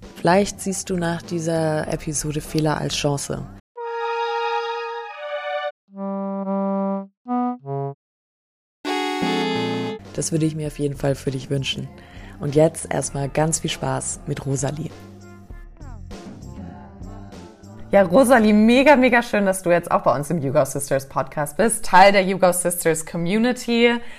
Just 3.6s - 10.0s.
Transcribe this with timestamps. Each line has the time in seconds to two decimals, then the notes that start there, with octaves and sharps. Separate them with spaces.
3.78 A#4 G#5 A#5 D#6
5.06 D5 F#5
5.90 G3
6.45 G3
7.28 B3
7.62 C#3
8.85 D4 F#4 G#4 F#5
9.22 F3 G#3 C4 G#4 A4
9.55 A#2